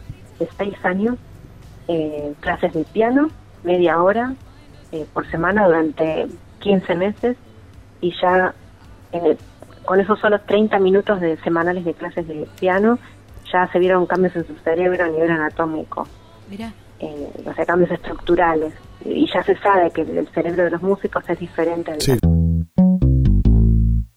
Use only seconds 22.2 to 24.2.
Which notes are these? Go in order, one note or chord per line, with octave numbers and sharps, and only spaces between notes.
E2
F#3
C2
G1
A1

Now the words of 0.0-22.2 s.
de 6 años, eh, clases de piano, media hora por semana durante 15 meses y ya en el- con esos solo 30 minutos de semanales de clases de piano ya se vieron cambios en su cerebro a nivel anatómico Mira, eh, o sea, cambios estructurales. Y ya se sabe que el cerebro de los músicos es diferente al Sí, del